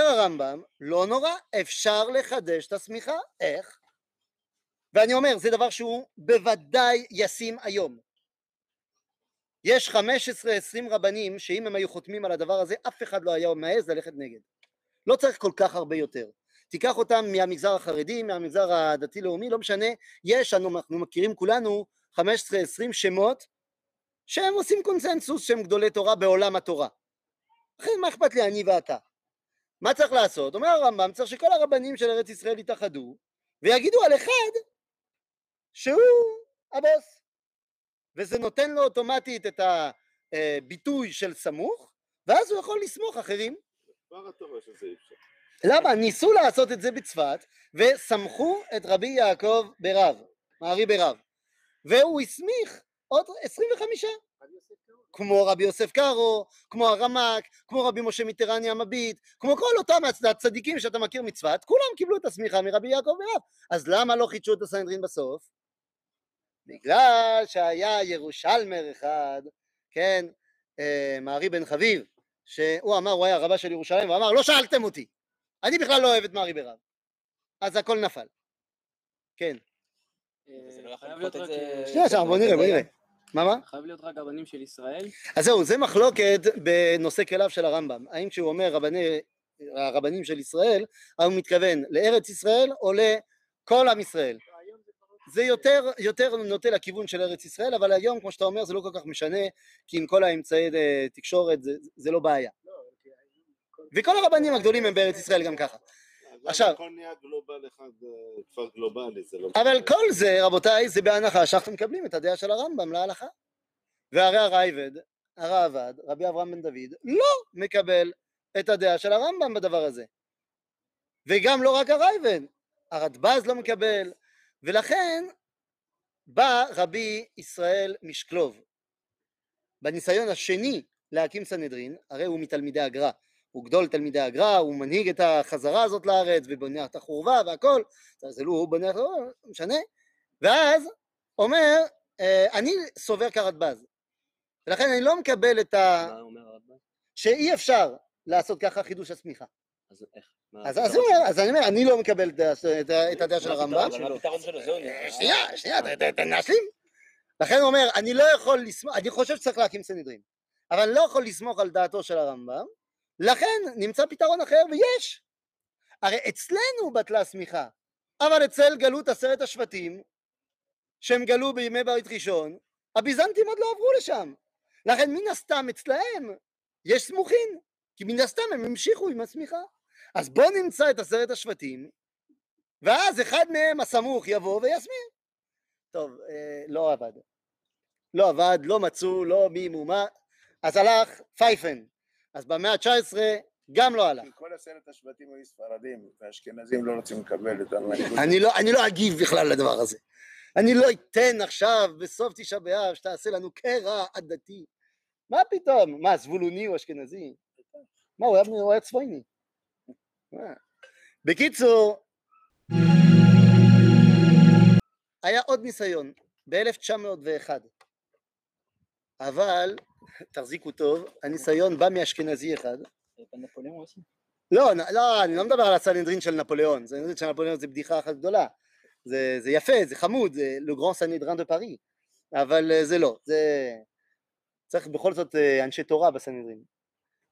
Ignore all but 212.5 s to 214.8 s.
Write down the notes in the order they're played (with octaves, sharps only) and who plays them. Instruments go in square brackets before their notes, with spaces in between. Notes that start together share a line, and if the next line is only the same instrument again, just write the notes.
[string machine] A#2 E3 F#3 G#5 F6